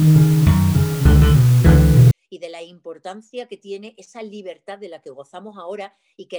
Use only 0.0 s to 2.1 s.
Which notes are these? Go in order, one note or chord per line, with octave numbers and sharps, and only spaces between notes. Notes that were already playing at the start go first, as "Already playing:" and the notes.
Already playing: D#3
C#3
F#2
C#3
C#2 D3
D3
B2
C#2 D3 E3
B2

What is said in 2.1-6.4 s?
y de la importancia que tiene esa libertad de la que gozamos ahora y que